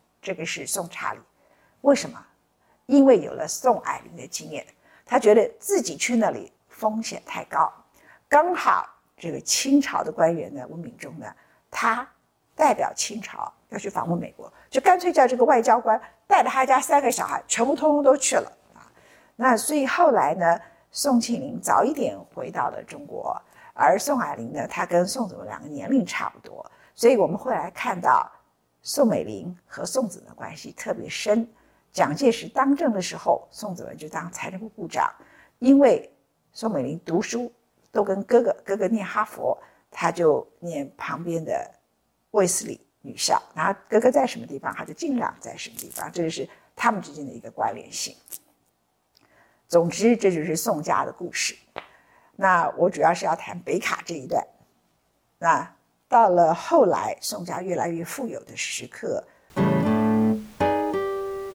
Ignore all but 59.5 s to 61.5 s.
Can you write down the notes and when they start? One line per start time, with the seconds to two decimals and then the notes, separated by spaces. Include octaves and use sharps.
59.56 A2 C#3 E3 G3 A3
59.83 A2 A3 D4
60.60 D#4 G#4 B4 D5 G#5
60.93 G4